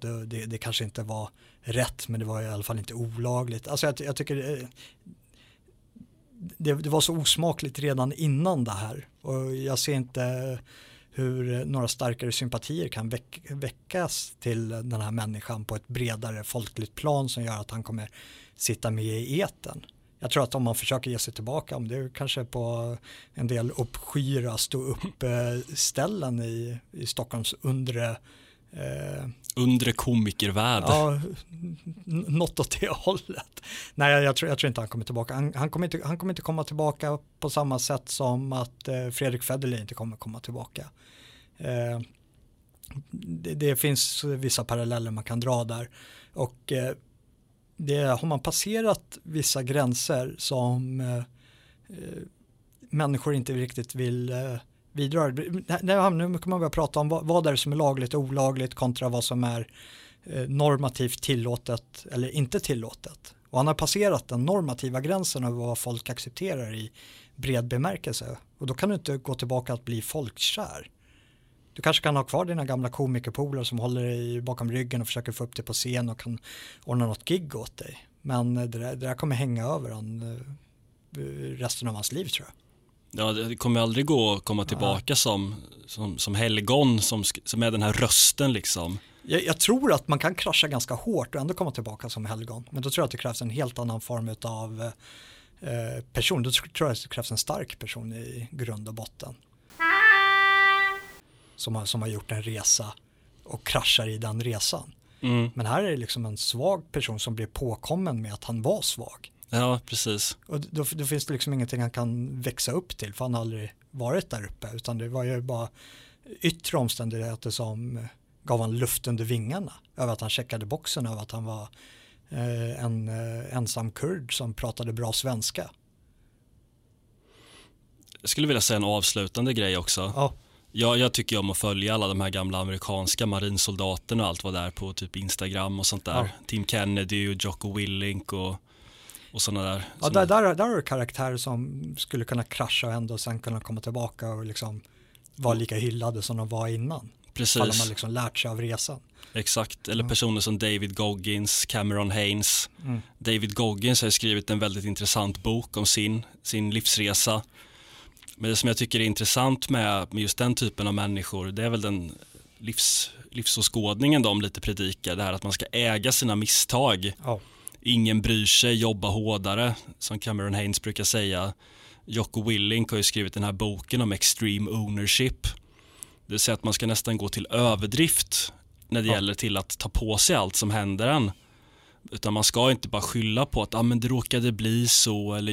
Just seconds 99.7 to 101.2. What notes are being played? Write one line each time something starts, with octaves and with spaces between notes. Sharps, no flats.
E4
G4
A4
G4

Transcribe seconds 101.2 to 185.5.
som har, som har gjort en resa och kraschar i den resan. Mm. Men här är det liksom en svag person som blir påkommen med att han var svag. Ja, precis. Och då, då finns det liksom ingenting han kan växa upp till för han har aldrig varit där uppe utan det var ju bara yttre omständigheter som gav han luft under vingarna över att han checkade boxen över att han var eh, en eh, ensam kurd som pratade bra svenska. Jag skulle vilja säga en avslutande grej också. Ja, Jag, jag tycker om att följa alla de här gamla amerikanska marinsoldaterna och allt vad det är på typ Instagram och sånt där. Ja. Tim Kennedy och Jocko Willink och, och sådana där. ja där, där, där har du karaktärer som skulle kunna krascha och ändå sen kunna komma tillbaka och liksom vara lika hyllade som de var innan. precis. Ifall de har liksom lärt sig av resan. Exakt, eller Ja. personer som David Goggins, Cameron Haynes. Mm. David Goggins har skrivit en väldigt intressant bok om sin, sin livsresa. Men det som jag tycker är intressant med, med just den typen av människor, det är väl den livs, livsåskådningen de lite predikar. Det här att man ska äga sina misstag. Ja, Ingen bryr sig, jobba hårdare, som Cameron Haynes brukar säga. Jocko Willink har ju skrivit den här boken om extreme ownership. Det vill säga att man ska nästan gå till överdrift när det Ja. gäller till att ta på sig allt som händer en. Utan man ska inte bara skylla på att ah, men det råkade bli så eller